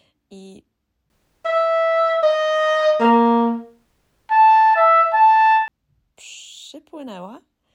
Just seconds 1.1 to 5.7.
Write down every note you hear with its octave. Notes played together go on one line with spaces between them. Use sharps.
E5
D#5
A#3
A5
E5
A5